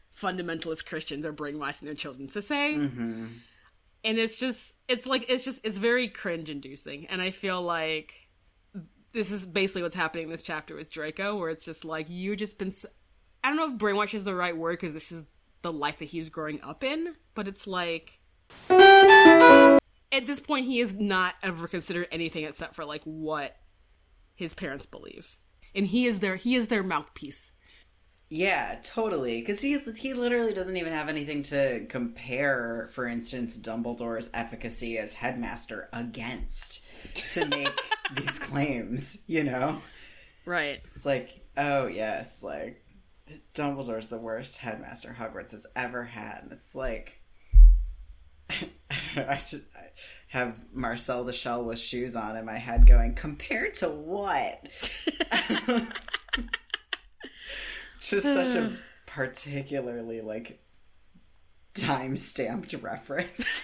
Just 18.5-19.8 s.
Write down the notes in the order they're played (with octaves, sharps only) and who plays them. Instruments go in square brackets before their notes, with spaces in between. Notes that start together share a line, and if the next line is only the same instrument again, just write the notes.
[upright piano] F#4
[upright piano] G4 [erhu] G5
[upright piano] G4
[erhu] A5
[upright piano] E4
[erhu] B4
[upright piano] C#4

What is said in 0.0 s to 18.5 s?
fundamentalist Christians are brainwashing their children to say. Mm-hmm. And it's just it's like it's just it's very cringe inducing and I feel like this is basically what's happening in this chapter with Draco where it's just like you just been I don't know if brainwash is the right word because this is the life that he's growing up in, but it's like